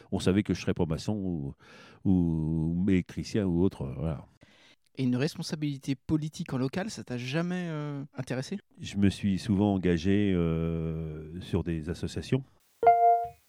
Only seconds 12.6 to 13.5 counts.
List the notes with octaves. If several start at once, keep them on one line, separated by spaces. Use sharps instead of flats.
A#4 F5